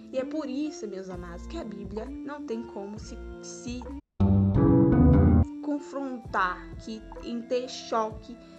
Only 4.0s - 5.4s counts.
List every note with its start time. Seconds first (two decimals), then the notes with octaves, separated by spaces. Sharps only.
4.20 G2
4.54 B1 C#3 E3
4.92 D#2 C#3 B3
5.13 E2 G2 A#2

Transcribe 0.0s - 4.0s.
E é por isso, meus amados, que a Bíblia não tem como se, se